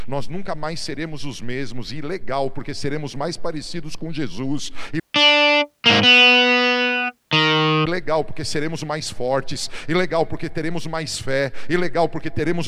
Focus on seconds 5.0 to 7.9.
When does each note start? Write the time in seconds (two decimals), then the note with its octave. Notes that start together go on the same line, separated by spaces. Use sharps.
5.16 D4
5.86 G#2 A#3
6.03 B3
7.33 D#3